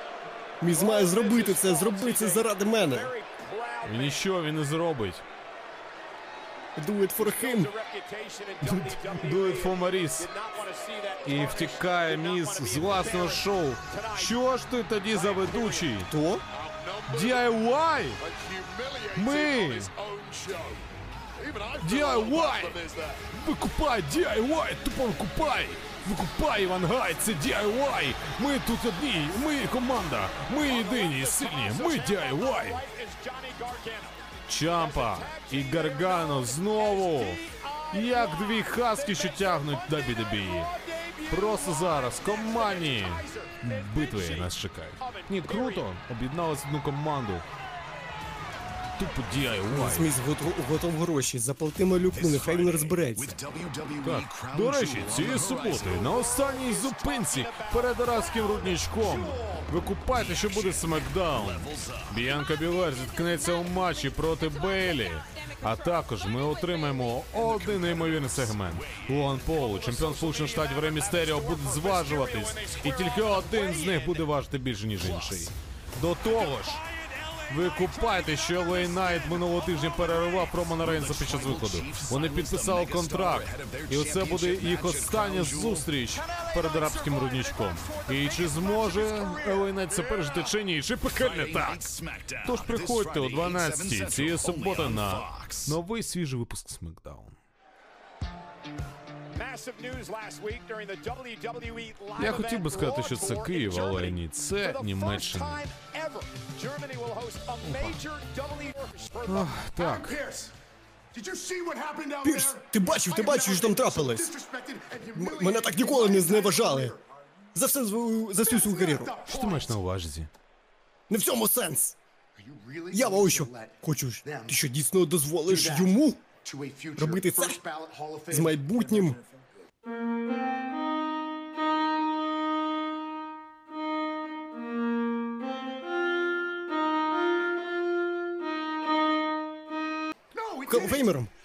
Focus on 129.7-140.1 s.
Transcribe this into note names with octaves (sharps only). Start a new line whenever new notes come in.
A#3
C4
D#4
D#4
D#4
D#4
A#3
C4
F4
D#4
F4
F4
D#4
D#4
D#4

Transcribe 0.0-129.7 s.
Міз має зробити це, зроби це заради мене. І нічого він не зробить. Do it for him. Do it for Maurice. І втікає міс з власного шоу. Що ж ти тоді за ведучий? То? DIY! Ми! DIY! Викупай DIY! Тупо викупай! Викупай, Івангай, це DIY! Ми тут одні, ми команда! Ми єдині, сильні, ми DIY! Чампа і Гаргано знову! Як дві хаски, що тягнуть до WWE. Просто зараз командні битви нас чекають. Ні, круто, об'єдналися одну команду. Тупо DIY. Сміс готов, гроші, заплати малюку, нехай він розбереться. Так, до речі, цієї суботи на останній зупинці перед арабським рудничком. Викупайте, що буде смакдаун. Біянка Білер зіткнеться у матчі проти Бейлі. А також ми отримаємо один неймовірний сегмент. Логан Полу, чемпіон Сполучених Штатів Ре Містеріо, буде зважуватись, і тільки один з них буде важити більше, ніж інший. До того ж, викупайте, що Лей Найт минулого тижня переривав Романа Рейнса під час виходу. Вони підписали контракт, і оце буде їх остання зустріч перед арабським руднічком. І чи зможе Лей Найт це пережити чи ні? Чи пекельне так? Тож приходьте о 12-й цієї суботи на новий свіжий випуск Смакдаун. Я хотів би сказати, що це Київ, але ні, це Німеччина. Ох, так. Пірс, ти бачив, ти бачив, що там трапилось? М- мене так ніколи не зневажали. За все свою, за всю свою кар'єру. Що ти маєш на увазі? Не в цьому сенс. Я ось що хочу. ж. Ти що дійсно дозволиш йому робити це з майбутнім